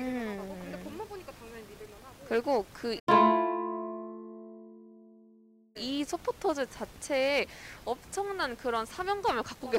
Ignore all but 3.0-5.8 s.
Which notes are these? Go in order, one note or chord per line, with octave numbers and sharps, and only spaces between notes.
A3 E4 F4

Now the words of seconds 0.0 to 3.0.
믿을만하고 근데 법무부니까 당연히 믿을만하고 그리고 그 네.